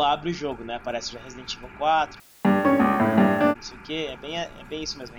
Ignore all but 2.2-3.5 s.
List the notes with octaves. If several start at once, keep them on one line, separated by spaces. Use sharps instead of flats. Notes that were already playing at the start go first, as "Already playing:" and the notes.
G2
C#4
C#2
A2
G2
D4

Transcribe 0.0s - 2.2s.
abre o jogo, né? Aparece já Resident Evil 4,